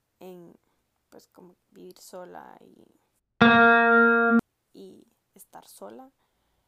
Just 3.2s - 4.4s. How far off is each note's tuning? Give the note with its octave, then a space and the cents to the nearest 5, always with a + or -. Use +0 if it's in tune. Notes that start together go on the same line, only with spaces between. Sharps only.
A#3 -5